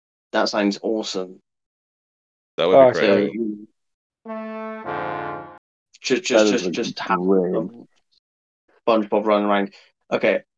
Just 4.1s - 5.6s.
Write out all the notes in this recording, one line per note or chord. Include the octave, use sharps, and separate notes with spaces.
A3
F2 G#2 D3 F3